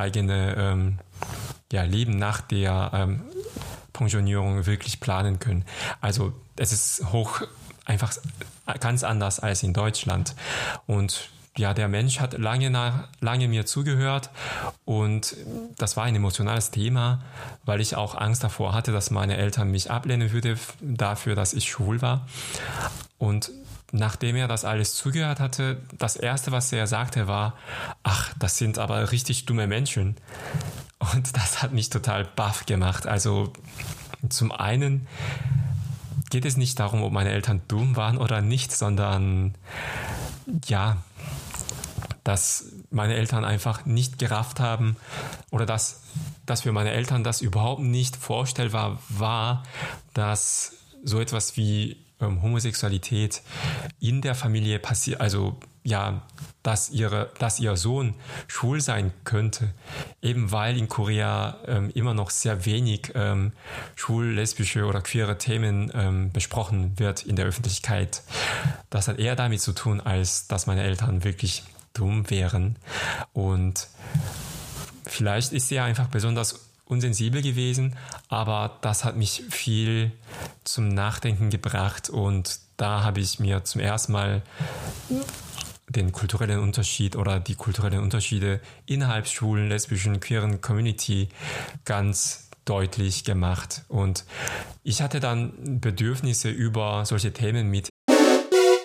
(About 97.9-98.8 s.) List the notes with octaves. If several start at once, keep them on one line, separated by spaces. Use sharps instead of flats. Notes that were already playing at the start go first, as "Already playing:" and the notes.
C4 D4 D#4 F#4 A4 C#5
F#4 B4 F5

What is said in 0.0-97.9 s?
eigene ähm, ja, Leben nach der ähm, Pensionierung wirklich planen können. Also es ist hoch einfach ganz anders als in Deutschland. Und ja, der Mensch hat lange, nach, lange mir zugehört und das war ein emotionales Thema, weil ich auch Angst davor hatte, dass meine Eltern mich ablehnen würde dafür, dass ich schwul war. Und nachdem er das alles zugehört hatte, das erste, was er sagte, war, ach, das sind aber richtig dumme Menschen. Und das hat mich total baff gemacht. Also zum einen geht es nicht darum, ob meine Eltern dumm waren oder nicht, sondern ja, dass meine Eltern einfach nicht gerafft haben oder dass, dass für meine Eltern das überhaupt nicht vorstellbar war, dass so etwas wie ähm, Homosexualität in der Familie passiert, also ja, dass ihre, dass ihr Sohn schwul sein könnte, eben weil in Korea ähm, immer noch sehr wenig ähm, schwul, lesbische oder queere Themen ähm, besprochen wird in der Öffentlichkeit. Das hat eher damit zu tun, als dass meine Eltern wirklich dumm wären. Und vielleicht ist sie einfach besonders unsensibel gewesen, aber das hat mich viel zum Nachdenken gebracht und da habe ich mir zum ersten Mal den kulturellen Unterschied oder die kulturellen Unterschiede innerhalb schwulen, lesbischen, queeren Community ganz deutlich gemacht. Und ich hatte dann Bedürfnisse über solche Themen mit